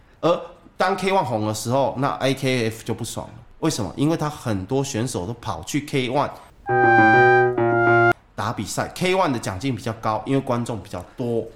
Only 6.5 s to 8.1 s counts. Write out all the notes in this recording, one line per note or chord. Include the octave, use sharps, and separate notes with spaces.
B2 G5
A#2
A2
B2
A#2 F5
A#2
A#2